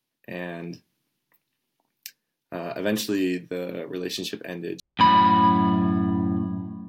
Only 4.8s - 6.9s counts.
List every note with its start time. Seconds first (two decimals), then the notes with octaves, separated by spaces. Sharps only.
4.99 F#2 A2 B5